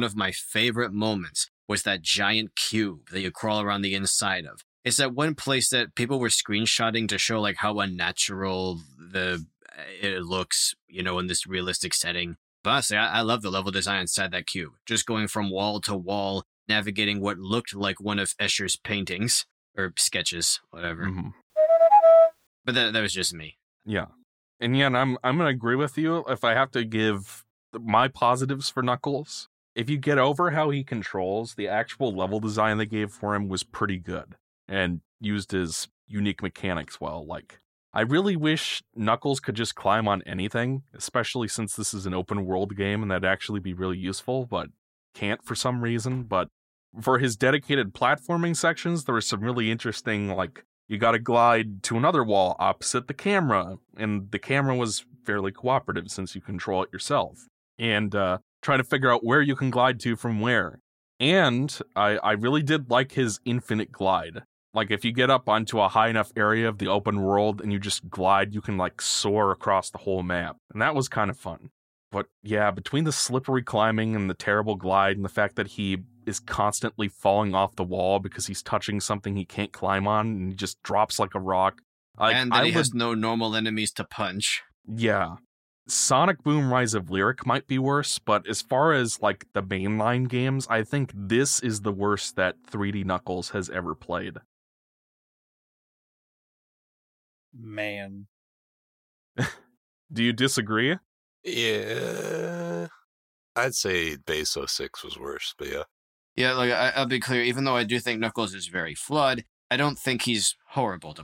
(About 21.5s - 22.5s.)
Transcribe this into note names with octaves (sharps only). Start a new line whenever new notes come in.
D#5
E5
E5
G#5
E5